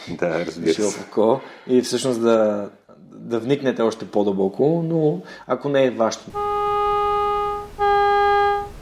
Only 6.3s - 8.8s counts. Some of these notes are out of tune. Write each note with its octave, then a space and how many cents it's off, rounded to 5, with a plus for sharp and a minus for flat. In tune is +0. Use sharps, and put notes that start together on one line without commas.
G#4 -15
G#4 -40